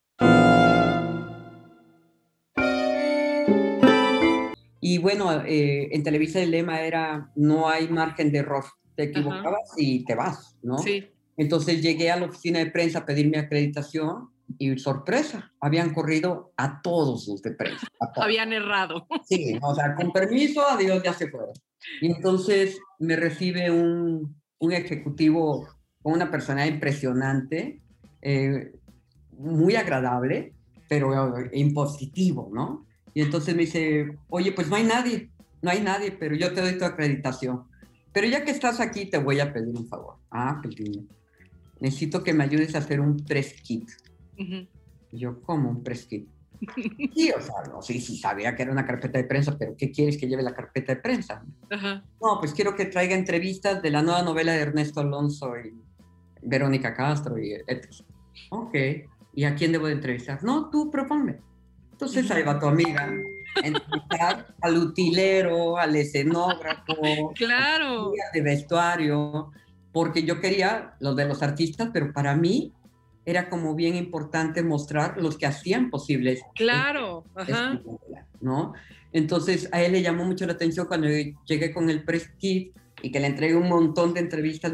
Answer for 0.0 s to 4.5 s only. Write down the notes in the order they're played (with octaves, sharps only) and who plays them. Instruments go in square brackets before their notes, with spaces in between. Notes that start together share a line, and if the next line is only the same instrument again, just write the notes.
[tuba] A#1 [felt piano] A#2 E3 [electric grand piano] B3 F4 [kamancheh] F5
[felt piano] C4 F6 D7 [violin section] F#4 D5 D#5
[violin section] D4 C#7
[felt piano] G#3 C#4 G4 [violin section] A4
[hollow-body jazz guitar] C4 A4 [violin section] B5 D6
[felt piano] E4 C7